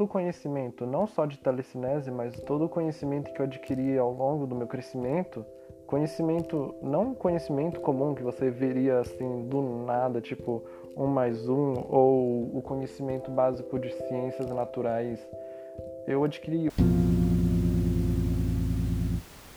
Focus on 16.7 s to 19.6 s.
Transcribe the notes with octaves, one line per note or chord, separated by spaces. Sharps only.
A1 F2 B2 F3